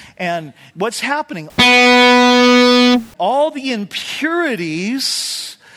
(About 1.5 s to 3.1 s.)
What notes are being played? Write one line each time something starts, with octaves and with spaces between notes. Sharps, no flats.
B3